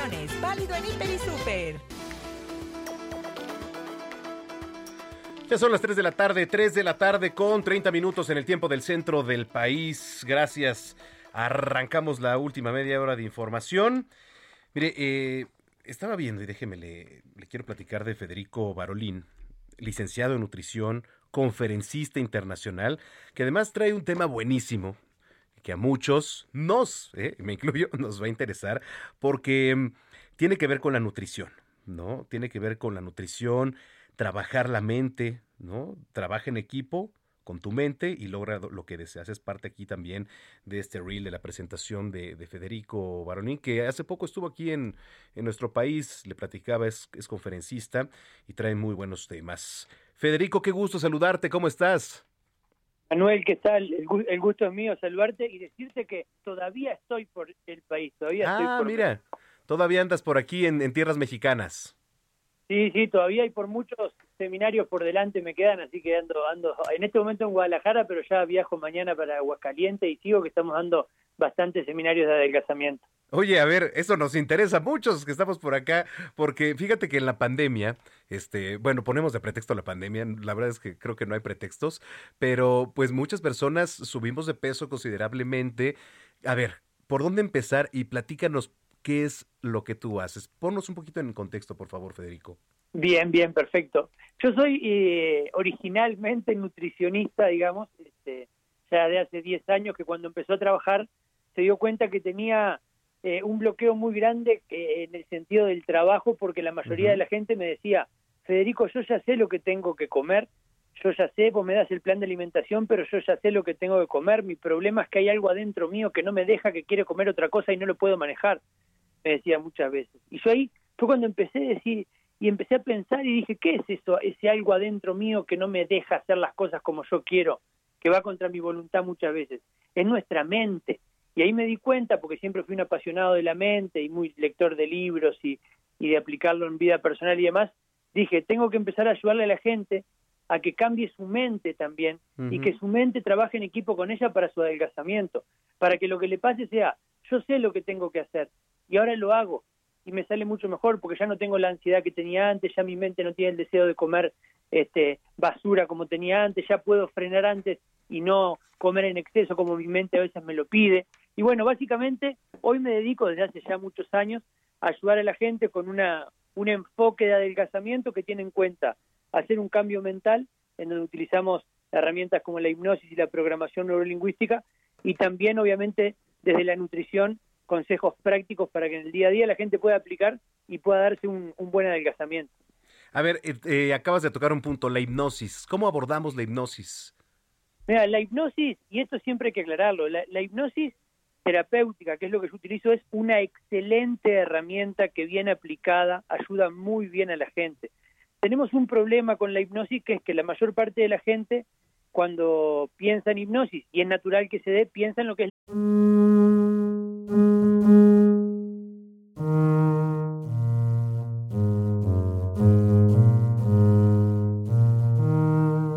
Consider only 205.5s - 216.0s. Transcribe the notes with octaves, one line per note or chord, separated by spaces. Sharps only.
G#3
G#3
G#3
D#3
A#2
G#2
F#2
G#2
A#2
G#2
A#2
D#3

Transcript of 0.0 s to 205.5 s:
Válido en Hiper y Super. Ya son las 3 de la tarde, 3 de la tarde con 30 minutos en el tiempo del centro del país. Gracias. Arrancamos la última media hora de información. Mire, eh, estaba viendo y déjeme, le, le quiero platicar de Federico Barolín, licenciado en nutrición, conferencista internacional, que además trae un tema buenísimo que a muchos nos, eh, me incluyo, nos va a interesar porque mm, tiene que ver con la nutrición, ¿no? Tiene que ver con la nutrición, trabajar la mente, ¿no? Trabaja en equipo con tu mente y logra lo que deseas. Es parte aquí también de este reel de la presentación de, de Federico Baronín, que hace poco estuvo aquí en, en nuestro país, le platicaba, es, es conferencista y trae muy buenos temas. Federico, qué gusto saludarte, ¿cómo estás? Manuel, ¿qué tal? El, gusto es mío saludarte y decirte que todavía estoy por el país, todavía ah, estoy por mira, todavía andas por aquí en, en tierras mexicanas. Sí, sí, todavía hay por muchos seminarios por delante me quedan, así que ando, ando en este momento en Guadalajara, pero ya viajo mañana para Aguascalientes y sigo que estamos dando bastantes seminarios de adelgazamiento. Oye, a ver, eso nos interesa a muchos que estamos por acá, porque fíjate que en la pandemia, este, bueno, ponemos de pretexto la pandemia, la verdad es que creo que no hay pretextos, pero pues muchas personas subimos de peso considerablemente. A ver, ¿por dónde empezar? Y platícanos qué es lo que tú haces. Ponnos un poquito en contexto, por favor, Federico. Bien, bien, perfecto. Yo soy eh, originalmente nutricionista, digamos, este, ya de hace 10 años que cuando empezó a trabajar se dio cuenta que tenía eh, un bloqueo muy grande eh, en el sentido del trabajo porque la mayoría de la gente me decía, Federico, yo ya sé lo que tengo que comer, yo ya sé, vos me das el plan de alimentación, pero yo ya sé lo que tengo que comer, mi problema es que hay algo adentro mío que no me deja, que quiere comer otra cosa y no lo puedo manejar, me decía muchas veces. Y yo ahí fue cuando empecé a decir, y empecé a pensar y dije, ¿qué es eso? Ese algo adentro mío que no me deja hacer las cosas como yo quiero, que va contra mi voluntad muchas veces. Es nuestra mente, y ahí me di cuenta, porque siempre fui un apasionado de la mente y muy lector de libros y, y de aplicarlo en vida personal y demás, dije, tengo que empezar a ayudarle a la gente a que cambie su mente también y que su mente trabaje en equipo con ella para su adelgazamiento, para que lo que le pase sea, yo sé lo que tengo que hacer y ahora lo hago y me sale mucho mejor porque ya no tengo la ansiedad que tenía antes, ya mi mente no tiene el deseo de comer este basura como tenía antes, ya puedo frenar antes y no comer en exceso como mi mente a veces me lo pide. Y bueno, básicamente hoy me dedico desde hace ya muchos años a ayudar a la gente con una, un enfoque de adelgazamiento que tiene en cuenta hacer un cambio mental, en donde utilizamos herramientas como la hipnosis y la programación neurolingüística, y también obviamente desde la nutrición, consejos prácticos para que en el día a día la gente pueda aplicar y pueda darse un, buen adelgazamiento. A ver, eh, eh, acabas de tocar un punto, la hipnosis. ¿Cómo abordamos la hipnosis? Mira, la hipnosis, y esto siempre hay que aclararlo, la hipnosis terapéutica, que es lo que yo utilizo, es una excelente herramienta que bien aplicada ayuda muy bien a la gente. Tenemos un problema con la hipnosis que es que la mayor parte de la gente cuando piensa en hipnosis, y es natural que se dé, piensa en lo que es